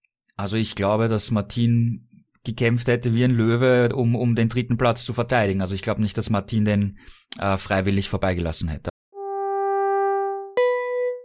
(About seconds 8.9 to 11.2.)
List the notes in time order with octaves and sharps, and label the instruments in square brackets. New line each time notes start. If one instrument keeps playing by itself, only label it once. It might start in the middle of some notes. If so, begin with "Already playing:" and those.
[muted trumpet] G4
[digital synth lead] B4